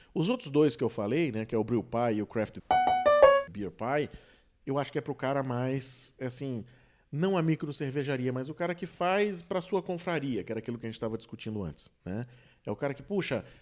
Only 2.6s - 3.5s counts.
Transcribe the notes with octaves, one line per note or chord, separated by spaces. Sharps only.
F#5
F#5
D5
C#5